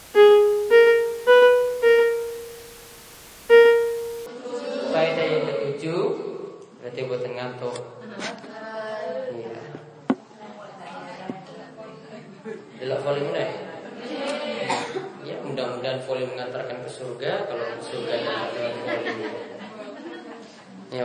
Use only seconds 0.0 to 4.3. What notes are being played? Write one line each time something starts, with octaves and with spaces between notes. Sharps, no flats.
G#4
A#4
B4
A#4
A#4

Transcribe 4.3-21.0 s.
Faedah yang ke-7 Berarti buat ngantuk. Iya. Delok volume ya? Ya, mudah-mudahan volume mengantarkan ke surga. Kalau ke surga ya volume. Ya,